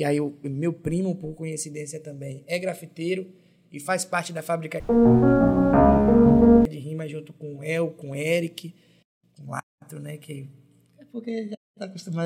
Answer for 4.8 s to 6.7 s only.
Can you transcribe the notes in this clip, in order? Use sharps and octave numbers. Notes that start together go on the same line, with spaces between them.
A#3
B2
C#4
B1
C#4
C#2
C#2
A#3
C#2
A#3